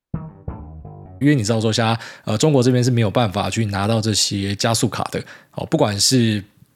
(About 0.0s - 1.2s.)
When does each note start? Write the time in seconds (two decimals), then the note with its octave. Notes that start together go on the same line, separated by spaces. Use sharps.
0.14 D#3 E3
0.28 G2
0.47 E2 A2 C#4 D4
0.60 D#2
0.84 G1
1.05 F#2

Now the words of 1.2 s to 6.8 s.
因为你知道说，像呃中国这边是没有办法去拿到这些加速卡的，哦，不管是。